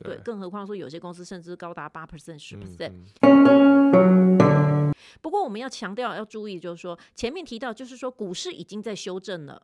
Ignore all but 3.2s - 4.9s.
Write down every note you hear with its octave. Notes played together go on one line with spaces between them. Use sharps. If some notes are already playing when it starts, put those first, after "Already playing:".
C#4
C#4
F#3
D3